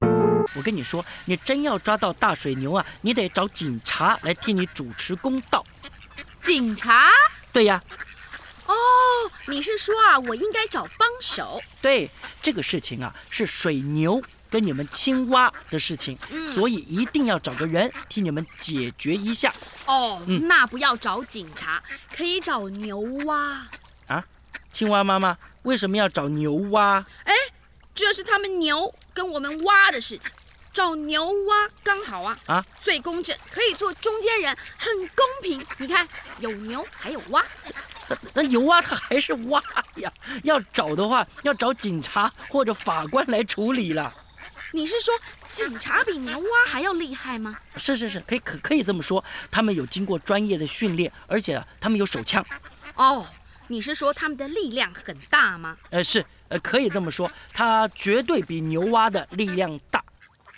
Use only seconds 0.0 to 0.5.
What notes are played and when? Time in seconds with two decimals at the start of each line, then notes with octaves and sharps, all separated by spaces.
0.02 A#2 F3 A3 A4
0.20 G#4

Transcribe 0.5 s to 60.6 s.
我跟你说，你真要抓到大水牛啊，你得找警察来替你主持公道。警察？对呀，哦，你是说啊，我应该找帮手？对，这个事情啊是水牛跟你们青蛙的事情，嗯所以一定要找个人替你们解决一下哦，嗯那不要找警察，可以找牛蛙。啊。青蛙妈妈为什么要找牛蛙？哎这是他们牛跟我们蛙的事情，找牛蛙刚好啊啊，最公正，可以做中间人，很公平。你看，有牛还有蛙，那那牛蛙它还是蛙呀，要找的话要找警察或者法官来处理了。你是说警察比牛蛙还要厉害吗？是是是，可以可可以这么说，他们有经过专业的训练，而且他们有手枪。哦，你是说他们的力量很大吗？呃，是，呃，可以这么说，它绝对比牛蛙的力量大。